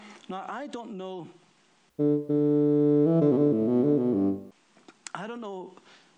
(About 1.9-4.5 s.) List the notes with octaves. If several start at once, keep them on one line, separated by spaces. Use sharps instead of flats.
D3
D3
E3
D3
B2
D3
A2
B2
D3
B2
G2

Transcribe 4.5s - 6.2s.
I don't know